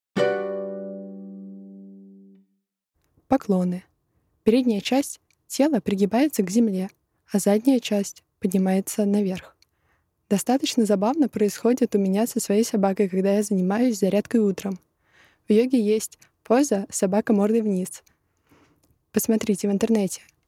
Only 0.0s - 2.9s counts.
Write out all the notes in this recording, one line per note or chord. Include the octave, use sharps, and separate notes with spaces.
G3 D4 F#4 B4 D5 F#5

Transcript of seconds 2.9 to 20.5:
Поклоны. Передняя часть тела пригибается к земле, а задняя часть поднимается наверх. Достаточно забавно происходит у меня со своей собакой, когда я занимаюсь зарядкой утром. В йоге есть поза «собака мордой вниз». Посмотрите в интернете.